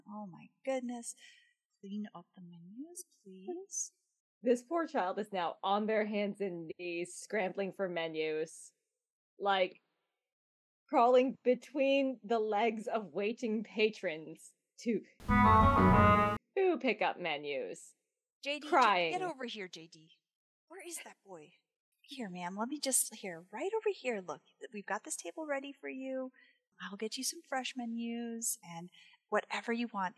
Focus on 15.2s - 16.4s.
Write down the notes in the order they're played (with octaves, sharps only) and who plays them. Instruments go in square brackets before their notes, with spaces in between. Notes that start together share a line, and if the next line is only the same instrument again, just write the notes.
[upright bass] G#2 [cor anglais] B3
[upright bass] F#2 [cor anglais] A3
[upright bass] E2 [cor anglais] C#4
[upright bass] F#2 [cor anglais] B3
[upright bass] B2
[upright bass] A2 [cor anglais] G#3
[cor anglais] G#3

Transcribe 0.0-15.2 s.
Oh my goodness. Clean up the menus, please. This poor child is now on their hands and knees, scrambling for menus, like crawling between the legs of waiting patrons to